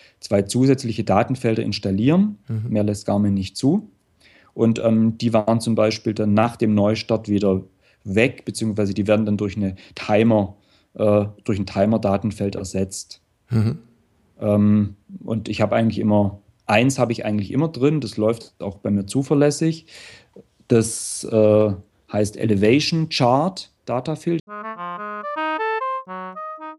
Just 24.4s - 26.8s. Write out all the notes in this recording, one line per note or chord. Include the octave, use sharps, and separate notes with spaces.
G#3
A3
F3
G#3
D5
D#4
A4
C5
F#3
D#5
D#4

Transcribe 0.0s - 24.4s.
zwei zusätzliche Datenfelder installieren. Mhm. Mehr lässt Garmin nicht zu. Und ähm, die waren zum Beispiel dann nach dem Neustart wieder weg, beziehungsweise die werden dann durch eine Timer, äh, durch ein Timer-Datenfeld ersetzt. Mhm. Ähm, und ich habe eigentlich immer, eins habe ich eigentlich immer drin, das läuft auch bei mir zuverlässig. Das äh, heißt Elevation Chart Datafield.